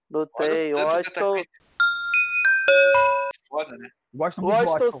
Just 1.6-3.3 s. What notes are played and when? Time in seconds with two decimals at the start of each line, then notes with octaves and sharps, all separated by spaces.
1.80 F6
2.14 D#7
2.45 G6
2.68 C#5
2.94 B5